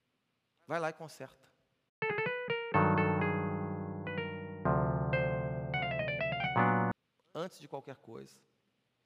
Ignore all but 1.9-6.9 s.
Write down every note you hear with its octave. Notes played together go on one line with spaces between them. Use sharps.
A4
G#4
A4
B4
A#4
G2 D#3 F#3 A4
A4
G#4
B4
A#4
D2 C3 F3
C5
F#5
F5
E5
D#5
D5
E5
F5
G5
F#5
A#2 F#3 B3 D4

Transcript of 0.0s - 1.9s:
vai lá e conserta.